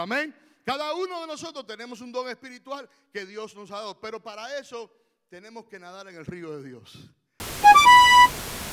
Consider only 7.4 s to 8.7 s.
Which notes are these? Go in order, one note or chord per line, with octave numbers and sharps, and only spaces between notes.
G#5
D6
B5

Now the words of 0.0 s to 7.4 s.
Amén. Cada uno de nosotros tenemos un don espiritual que Dios nos ha dado. Pero para eso tenemos que nadar en el río de Dios.